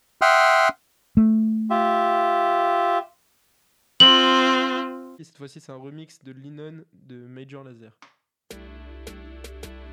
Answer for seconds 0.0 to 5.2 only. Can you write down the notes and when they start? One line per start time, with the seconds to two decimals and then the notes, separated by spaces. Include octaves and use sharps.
0.22 E5 F#5 G5 C6 D#6 F6
1.17 A3
1.70 F4 G4 E5
4.00 C4 F4 F#7